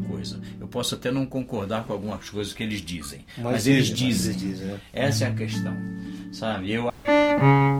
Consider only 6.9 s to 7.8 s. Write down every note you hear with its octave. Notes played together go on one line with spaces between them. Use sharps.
D4
C#3